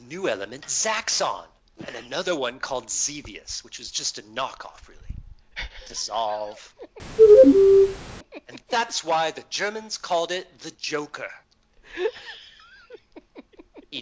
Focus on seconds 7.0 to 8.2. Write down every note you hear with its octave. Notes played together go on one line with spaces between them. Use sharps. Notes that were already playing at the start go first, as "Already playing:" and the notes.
A4
G#4
C5
C#4
G4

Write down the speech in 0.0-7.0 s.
new element, Zaxxon, and another one called Xevious, which was just a knockoff, really. Dissolve.